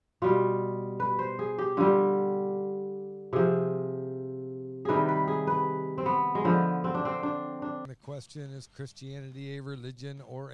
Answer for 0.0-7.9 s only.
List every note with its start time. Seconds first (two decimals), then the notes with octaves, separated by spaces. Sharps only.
0.22 B2 G3 F4
1.00 B4
1.19 C5
1.39 G#4
1.58 G4
1.77 D3 G3 F4
3.33 C3 F3 G#4
4.85 C3 D#3 G3 G#4 B4
5.08 B4
5.28 G#4
5.47 B4
5.98 C4
6.06 B3
6.35 G#3
6.45 D3 F3 B3
6.84 C4
6.95 D4
7.05 C4
7.23 D4
7.62 D4